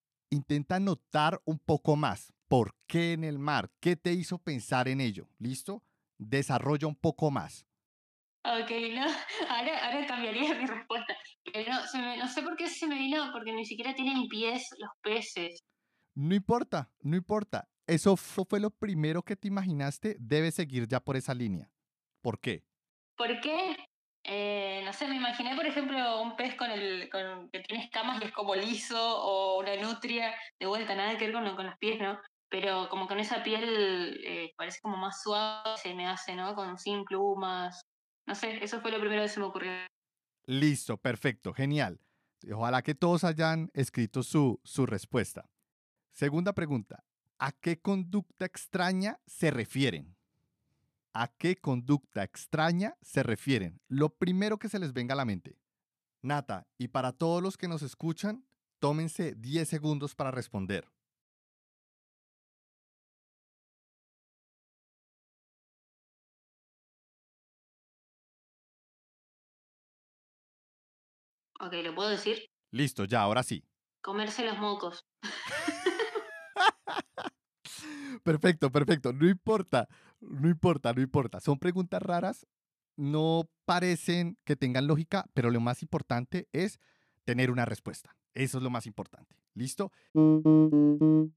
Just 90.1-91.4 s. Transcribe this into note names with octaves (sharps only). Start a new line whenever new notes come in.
D#3
D#3
D3
D#3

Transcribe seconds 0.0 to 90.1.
intenta notar un poco más. ¿Por qué en el mar? ¿Qué te hizo pensar en ello? ¿Listo? Desarrolla un poco más. Ok, no, ahora, cambiaría mi respuesta. no, no sé por qué se me vino, porque ni siquiera tienen pies los peces. No importa, no importa. Eso fue lo primero que te imaginaste, debes seguir ya por esa línea. ¿Por qué? ¿Por qué? Eh, no sé, me imaginé, por ejemplo, un pez con el con, que tiene escamas y es como liso, o una nutria, de vuelta, nada que ver con, con los pies, ¿no? Pero como con esa piel eh, parece como más suave, se me hace, ¿no? Con sin plumas. No sé, eso fue lo primero que se me ocurrió. Listo, perfecto, genial. Ojalá que todos hayan escrito su, su respuesta. Segunda pregunta. ¿A qué conducta extraña se refieren? ¿A qué conducta extraña se refieren? Lo primero que se les venga a la mente. Nata, y para todos los que nos escuchan, tómense 10 segundos para responder. Ok, ¿lo puedo decir? Listo, ya, ahora sí. Comerse los mocos. Perfecto, perfecto. No importa, no importa, no importa. Son preguntas raras, no parecen que tengan lógica, pero lo más importante es tener una respuesta. Eso es lo más importante. ¿Listo?